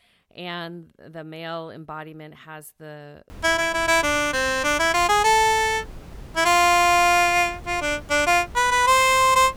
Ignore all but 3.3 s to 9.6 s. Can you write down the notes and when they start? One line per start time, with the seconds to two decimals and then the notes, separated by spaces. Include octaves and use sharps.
3.44 E4
3.58 E4
3.74 E4
3.88 E4
4.03 D4
4.33 C4
4.64 D4
4.79 E4
4.94 F4
5.09 G#4
5.24 A4
6.36 E4
6.46 F4
7.66 F4
7.81 D4
8.10 D4
8.27 F4
8.56 B4
8.71 B4
8.87 C5
9.35 C5